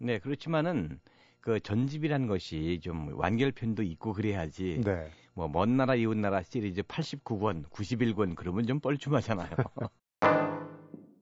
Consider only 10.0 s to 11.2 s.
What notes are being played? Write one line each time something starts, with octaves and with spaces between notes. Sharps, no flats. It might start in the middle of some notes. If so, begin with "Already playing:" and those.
G#2 D#3 E3 D4